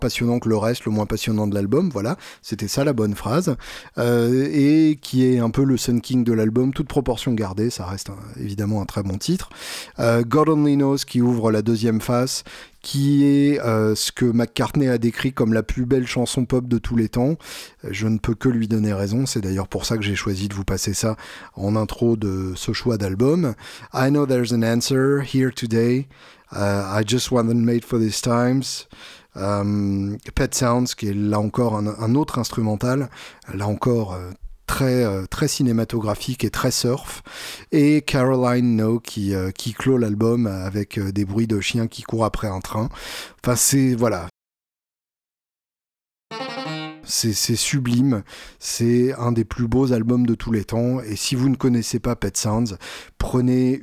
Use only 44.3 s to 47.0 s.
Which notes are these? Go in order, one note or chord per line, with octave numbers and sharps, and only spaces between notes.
A3
C4
A#3
C4
D#3